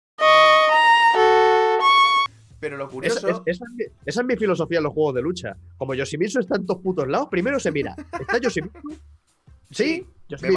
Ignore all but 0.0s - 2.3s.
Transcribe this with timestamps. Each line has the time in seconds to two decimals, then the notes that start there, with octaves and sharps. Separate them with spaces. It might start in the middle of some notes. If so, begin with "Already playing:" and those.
0.20 D#5 C#6
0.71 A#5
1.15 F#4 A4
1.82 C#6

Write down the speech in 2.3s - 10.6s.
Pero lo curioso. es- esa es mi, esa es mi filosofía en los juegos de lucha. Como Yoshimitsu está en todos putos lados, primero se mira. ¿Está Yoshimitsu? Sí, Yoshimitsu.